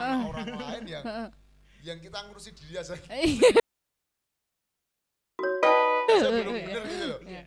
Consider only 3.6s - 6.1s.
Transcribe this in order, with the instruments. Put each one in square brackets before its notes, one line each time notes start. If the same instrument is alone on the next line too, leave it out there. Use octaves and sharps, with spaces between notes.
[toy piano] F#4 C#5
[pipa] D#4 D#5 [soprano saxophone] B4 [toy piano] D5 G5 A5